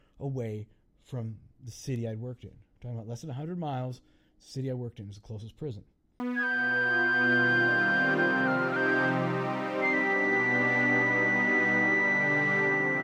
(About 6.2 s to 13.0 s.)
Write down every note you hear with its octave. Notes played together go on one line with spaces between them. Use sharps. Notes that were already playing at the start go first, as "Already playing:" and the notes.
Already playing: B3
G#6
B2 B3 F4 G6
D#3 G3 C4 F4
C3 F3 C4 D#4 G4 G6
F6
F6
G6
G3 C4 D#4 G4
C7
B2 B3 D4 G4 B6
B2 G3 B3 D#4
D3 G3 D4 G4
C3 F3 C4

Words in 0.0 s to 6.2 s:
away from the city I'd worked in. I'm talking about less than 100 miles. The city I worked in was the closest prison.